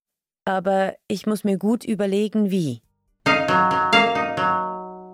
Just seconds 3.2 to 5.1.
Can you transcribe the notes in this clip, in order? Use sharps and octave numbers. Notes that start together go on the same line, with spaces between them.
D#4 F5
F#3
F#3
A#3 F5
D#4
F#3